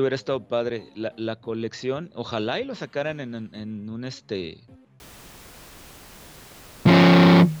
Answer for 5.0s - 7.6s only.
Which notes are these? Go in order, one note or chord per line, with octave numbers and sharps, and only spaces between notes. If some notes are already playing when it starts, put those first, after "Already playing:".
F3 C#4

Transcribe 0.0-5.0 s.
hubiera estado padre. La, la colección, ojalá y lo sacaran en, en- en un este